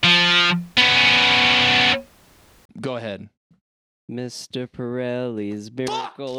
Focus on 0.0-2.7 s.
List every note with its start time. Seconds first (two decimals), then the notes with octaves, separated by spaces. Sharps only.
0.04 F3
0.77 B3 C#4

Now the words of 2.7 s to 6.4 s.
Go ahead. Mr. Pirelli's miracle